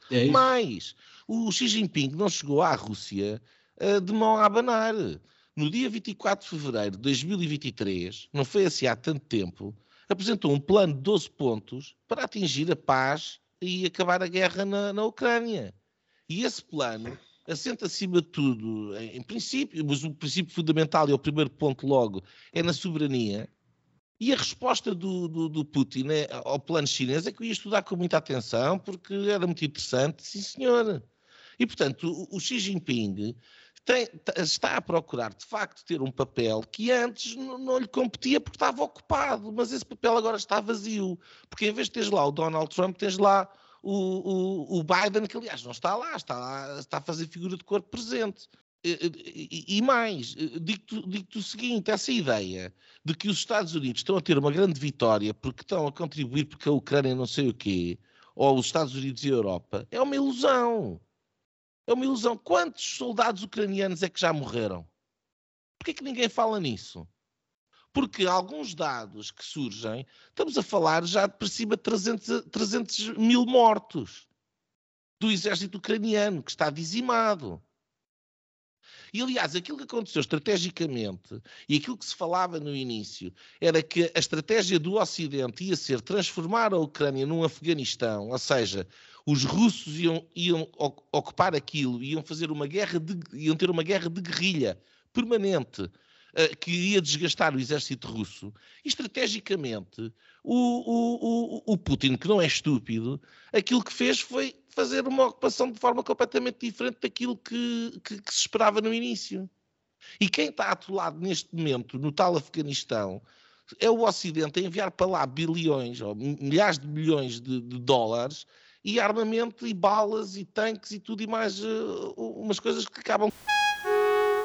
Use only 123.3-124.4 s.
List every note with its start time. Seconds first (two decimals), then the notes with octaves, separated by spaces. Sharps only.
123.48 G#5
123.86 F#4 G#4